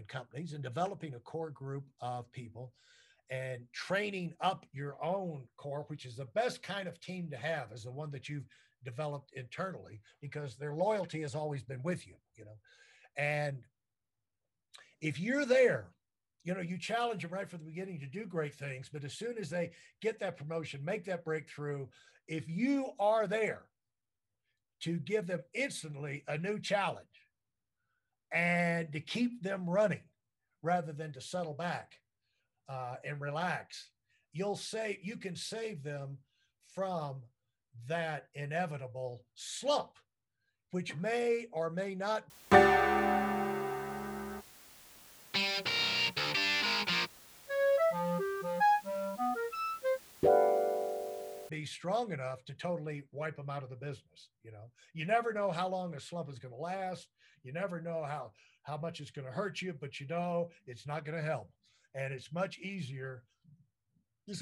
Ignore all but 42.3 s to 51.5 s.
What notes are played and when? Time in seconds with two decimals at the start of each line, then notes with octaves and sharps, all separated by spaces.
42.52 C#2 G4 D5 F#5 A6
45.35 G3
45.66 B1 A#4
46.17 D2
46.35 D4 G4
46.63 G#3 A#4
46.88 F3 A#3
47.49 C#5
47.78 E5
47.92 F3
48.19 G4
48.43 F3
48.61 G#5
48.85 G3
49.17 B3
49.35 A#4
49.53 E6
49.84 C5
50.23 G4 A4 B4 D5 F5 F#5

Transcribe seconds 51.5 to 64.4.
be strong enough to totally wipe them out of the business. You know, you never know how long a slump is going to last. You never know how how much it's going to hurt you, but you know it's not going to help. And it's much easier just